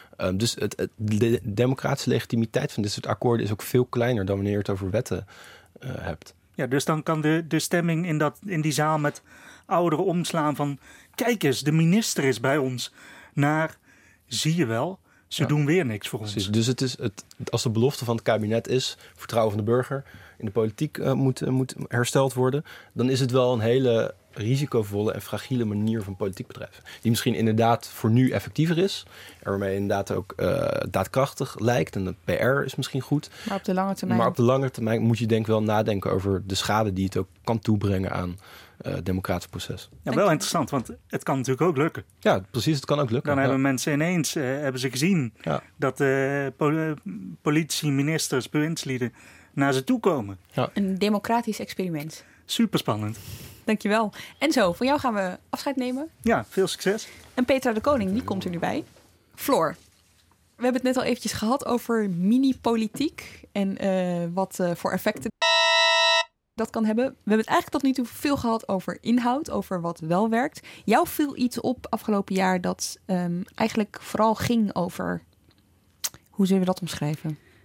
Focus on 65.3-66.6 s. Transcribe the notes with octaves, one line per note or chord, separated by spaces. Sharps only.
E5 A#5 B5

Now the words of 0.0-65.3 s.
Ehm, dus het, het- de democratische legitimiteit van dit soort akkoorden is ook veel kleiner dan wanneer je het over wetten eh, hebt. Ja, dus dan kan de, de stemming in, dat, in die zaal met ouderen omslaan van... kijk eens, de minister is bij ons. Naar, zie je wel, ze doen weer niks voor ons. Precies. Dus het is het, als de belofte van het kabinet is, vertrouwen van de burger in de politiek eh, moet, eh, moet hersteld worden, dan is het wel een hele risicovolle en fragiele manier van politiek bedrijven. Die misschien inderdaad voor nu effectiever is, en waarmee inderdaad ook eh, daadkrachtig lijkt. En de PR is misschien goed. Maar op de lange termijn. Maar op de lange termijn moet je denk ik wel nadenken over de schade die het ook kan toebrengen aan eh, democratisch proces. Ja, wel interessant, want het kan natuurlijk ook lukken. Ja, precies, het kan ook lukken. Dan Ja. hebben mensen ineens eh, hebben ze gezien dat eh, po- politie, ministers, bewindslieden naar ze toe komen. Een democratisch experiment. Super spannend. Dankjewel. En zo, van jou gaan we afscheid nemen. Ja, veel succes. En Petra de Koning, die komt er nu bij. Floor, we hebben het net al eventjes gehad over mini-politiek en eh, wat eh, voor effecten